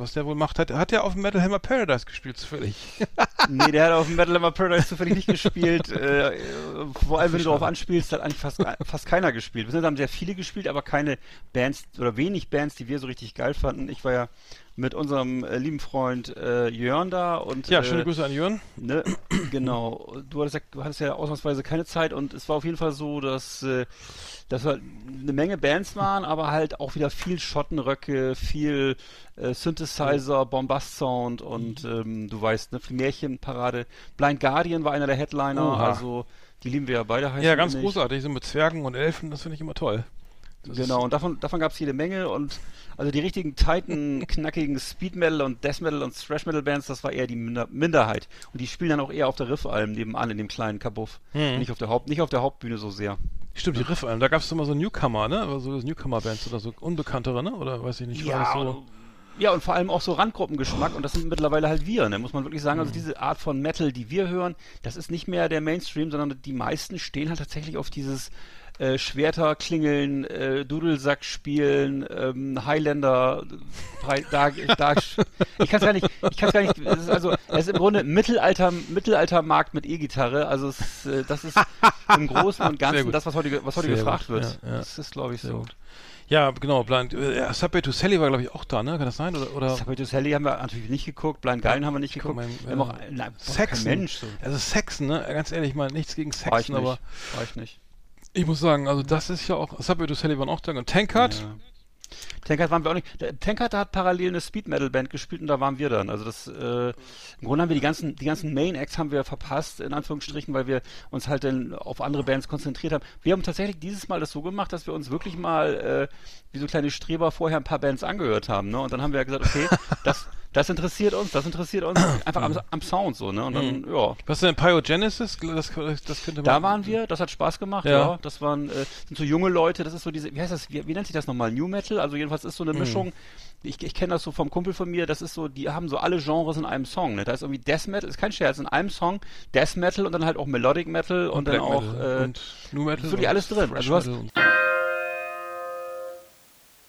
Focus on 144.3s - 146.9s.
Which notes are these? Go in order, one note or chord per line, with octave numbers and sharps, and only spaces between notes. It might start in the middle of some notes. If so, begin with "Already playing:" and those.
F4 C5 D#5 G6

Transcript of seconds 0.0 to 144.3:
was der wohl macht, hat, hat der auf dem Metal Hammer Paradise gespielt, zufällig. nee, der hat auf dem Metal Hammer Paradise zufällig nicht gespielt. Äh, vor allem, wenn du darauf anspielst, hat eigentlich fast, fast keiner gespielt. Wir haben sehr viele gespielt, aber keine Bands oder wenig Bands, die wir so richtig geil fanden. Ich war ja mit unserem äh, lieben Freund äh, Jörn da und Ja, äh, schöne Grüße an Jörn. Ne, genau. Du hattest, ja, du hattest ja ausnahmsweise keine Zeit und es war auf jeden Fall so, dass, äh, dass halt eine Menge Bands waren, aber halt auch wieder viel Schottenröcke, viel äh, Synthesizer, Bombast-Sound und ähm, du weißt, ne, viel Märchenparade. Blind Guardian war einer der Headliner, Oha. also die lieben wir ja beide heißen Ja, ganz großartig, so mit Zwergen und Elfen, das finde ich immer toll. Das Genau, und davon, davon gab es jede Menge und also die richtigen tighten, knackigen Speed Metal und Death Metal und Thrash Metal Bands, das war eher die Minder Minderheit. Und die spielen dann auch eher auf der Riffalm nebenan in dem kleinen Kabuff. Hm. Nicht auf der Haupt, nicht auf der Hauptbühne so sehr. Stimmt, die Riffalm, da gab es immer so Newcomer, ne? Aber so Newcomer-Bands oder so unbekanntere, ne? Oder weiß ich nicht, war das so. Ja, und vor allem auch so Randgruppengeschmack und das sind mittlerweile halt wir, ne? muss man wirklich sagen. Also Mhm. diese Art von Metal, die wir hören, das ist nicht mehr der Mainstream, sondern die meisten stehen halt tatsächlich auf dieses äh, Schwerter klingeln, äh, Dudelsack spielen, ähm, Highlander, da, da, ich kann es gar nicht, ich kann es gar nicht, es ist also, es ist im Grunde Mittelalter, Mittelaltermarkt mit E-Gitarre, also es, äh, das ist im Großen und Ganzen das, was heute, was heute Sehr gefragt gut, wird. ja, ja. Das ist, glaube ich, Sehr so. gut. Ja, genau, Blind. Äh, ja, Subway to Sally war, glaube ich, auch da, ne? Kann das sein? Oder, oder Sabato Sally haben wir natürlich nicht geguckt, Blind Guardian haben wir nicht Guck geguckt. mal, wir haben auch, äh, Saxon. kein Mensch. So. Also Saxon, ne? Ganz ehrlich, mal nichts gegen War ich nicht. aber War ich nicht. ich muss sagen, also das ist ja auch. Subway to Sally waren auch da und Tankard. Ja. Tankard waren wir auch nicht. Tankard hat parallel eine Speed Metal Band gespielt und da waren wir dann. Also das äh, im Grunde haben wir die ganzen die ganzen Main Acts haben wir verpasst in Anführungsstrichen, weil wir uns halt dann auf andere Bands konzentriert haben. Wir haben tatsächlich dieses Mal das so gemacht, dass wir uns wirklich mal äh, wie so kleine Streber vorher ein paar Bands angehört haben, ne? Und dann haben wir ja gesagt, okay, das das interessiert uns, das interessiert uns einfach am, am Sound so, ne? Und dann ja, Was denn Pyogenesis? Das, das könnte man. da waren wir, das hat Spaß gemacht, Ja. ja. Das waren äh, sind so junge Leute, das ist so diese, wie heißt das, wie, wie nennt sich das nochmal? New Metal? Also jedenfalls ist so Mhm. eine Mischung. Ich, ich kenne das so vom Kumpel von mir, das ist so, die haben so alle Genres in einem Song. Ne? Da ist irgendwie Death Metal, ist kein Scherz, in einem Song Death Metal und dann halt auch Melodic Metal und, dann Black auch Metal äh, und New Metal. ist wirklich alles und drin. Also du hast, und